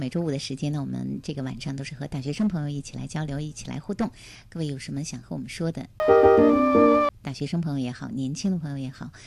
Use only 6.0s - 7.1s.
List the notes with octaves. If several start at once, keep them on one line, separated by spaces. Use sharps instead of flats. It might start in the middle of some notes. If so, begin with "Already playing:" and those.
Already playing: D#5
G4 A#4
G4 A#4
A#3 D4
C4 D5
A#3 D4